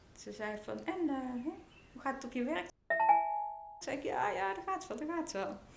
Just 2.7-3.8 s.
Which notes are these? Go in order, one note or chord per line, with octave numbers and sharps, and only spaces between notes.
E5
A5
G#5